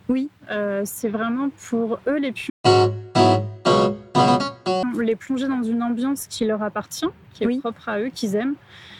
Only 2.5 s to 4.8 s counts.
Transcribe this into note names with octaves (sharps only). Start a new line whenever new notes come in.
G#2 F#3 C#4 F#4
G#2 F#3 B3 E4
C#2 B2 F#3 C#4
C#2 B2 F#3 B3
B3
C#4
F#3